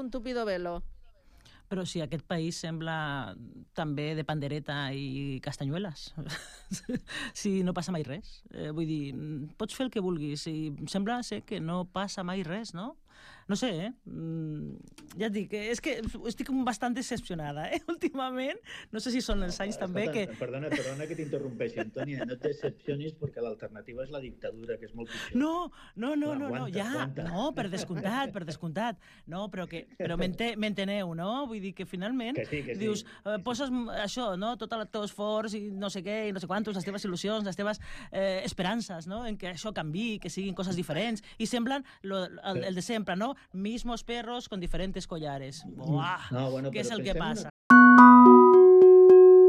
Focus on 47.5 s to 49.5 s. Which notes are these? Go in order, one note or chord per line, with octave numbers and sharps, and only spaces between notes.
B3 C#6 F#6
B3 B5 D#6
F#4
F#4
F#4
F#4